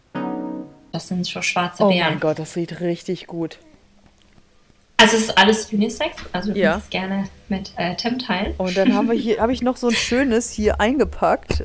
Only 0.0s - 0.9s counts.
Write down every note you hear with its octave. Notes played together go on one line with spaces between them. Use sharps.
D3 F#3 B3 C#4 D#4